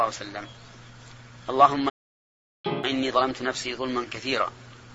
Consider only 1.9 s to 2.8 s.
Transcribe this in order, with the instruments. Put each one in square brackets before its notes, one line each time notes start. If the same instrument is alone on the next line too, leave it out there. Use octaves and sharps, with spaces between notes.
[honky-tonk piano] C#3 G#4 [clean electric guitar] F3 A3 D4